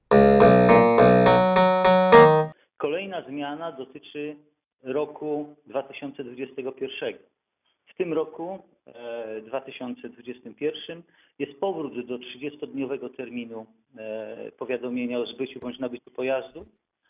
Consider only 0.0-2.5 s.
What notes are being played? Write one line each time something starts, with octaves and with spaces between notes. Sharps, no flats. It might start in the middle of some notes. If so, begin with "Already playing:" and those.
C#2
B1
A#2
B1
F#3
F#3
F#3
D#3 A#3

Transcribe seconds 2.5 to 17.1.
kolejna zmiana dotyczy roku 2021. W tym roku e, 2021 jest powrót do 30-dniowego terminu e, powiadomienia o zbyciu bądź nabyciu pojazdu.